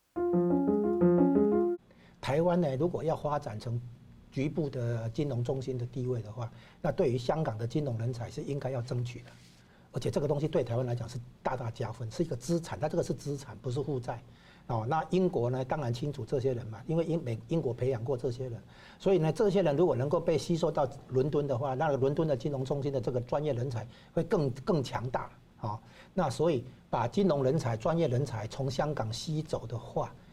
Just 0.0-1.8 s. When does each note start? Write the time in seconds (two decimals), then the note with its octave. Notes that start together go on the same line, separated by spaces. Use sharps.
0.16 F4
0.33 F3
0.50 C#4
0.67 G#3
0.84 F4
1.01 F3
1.18 C#4
1.35 G#3
1.52 F4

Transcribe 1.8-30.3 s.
台湾呢，如果要发展成局部的金融中心的地位的话，那对于香港的金融人才是应该要争取的，而且这个东西对台湾来讲是大大加分，是一个资产，它这个是资产，不是负债。哦，那英国呢，当然清楚这些人嘛，因为英美英国培养过这些人，所以呢，这些人如果能够被吸收到伦敦的话，那伦敦的金融中心的这个专业人才会更更强大。啊，那所以把金融人才、专业人才从香港吸走的话。